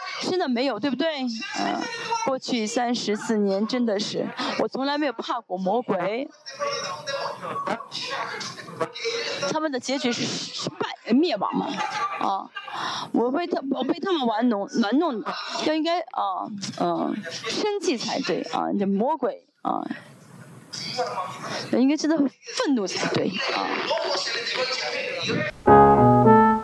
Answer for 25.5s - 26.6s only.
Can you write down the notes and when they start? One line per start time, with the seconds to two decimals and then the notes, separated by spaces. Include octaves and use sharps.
25.67 C#2 G#4
25.96 B2 G#4
26.25 A3 A4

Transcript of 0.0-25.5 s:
真的没有，对不对？嗯，过去三十四年真的是，我从来没有怕过魔鬼。他们的结局是失败，灭亡嘛，啊，我被他我被他们玩弄玩弄，要应该啊嗯生气才对啊，这魔鬼啊，应该知道愤怒才对啊。